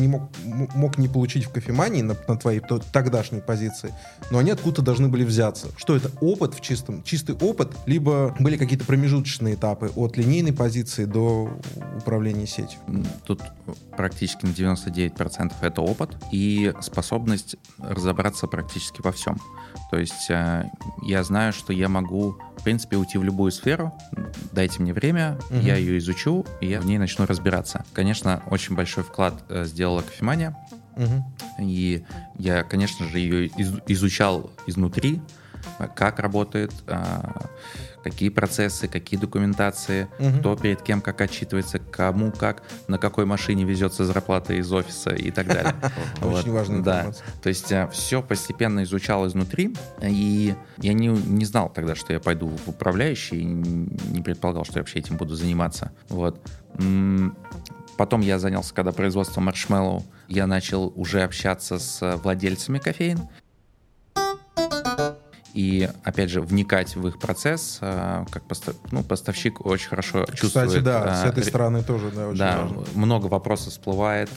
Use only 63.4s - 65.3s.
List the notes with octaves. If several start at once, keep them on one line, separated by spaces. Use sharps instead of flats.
G4
E4
D4
B3
D3